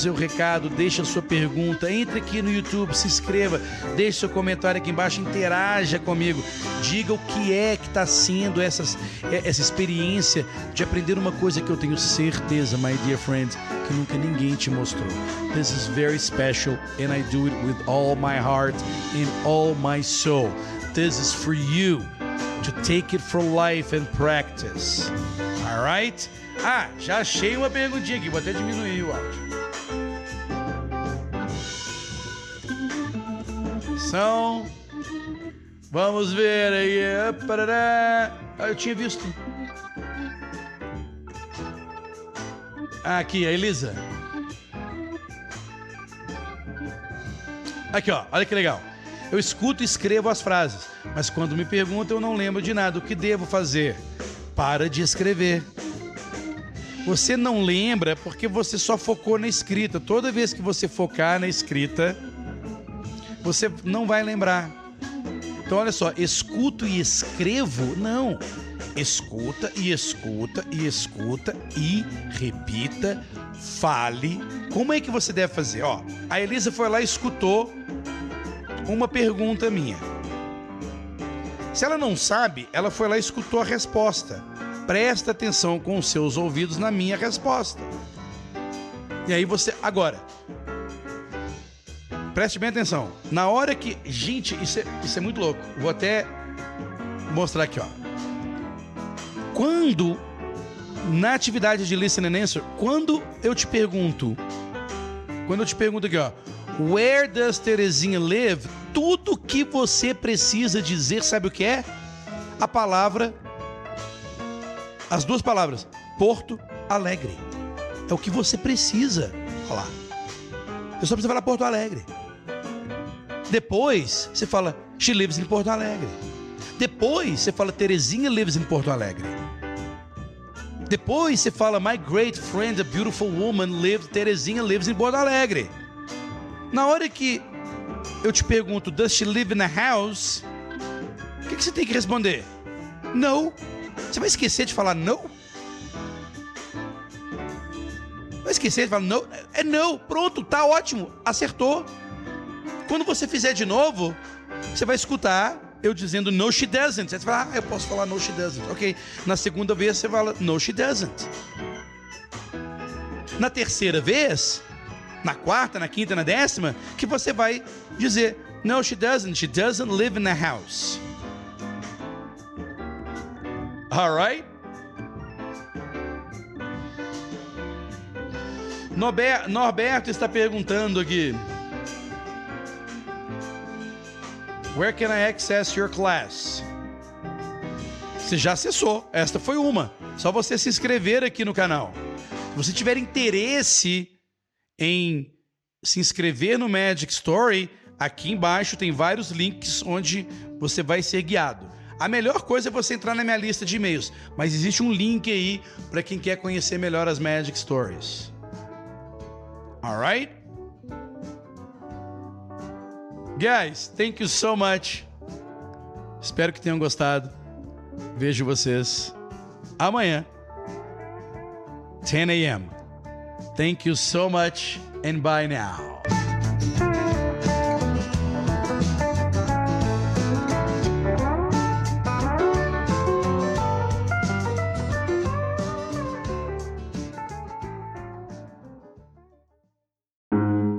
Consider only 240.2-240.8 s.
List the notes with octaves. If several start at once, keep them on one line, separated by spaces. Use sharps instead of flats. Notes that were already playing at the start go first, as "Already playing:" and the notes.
G#2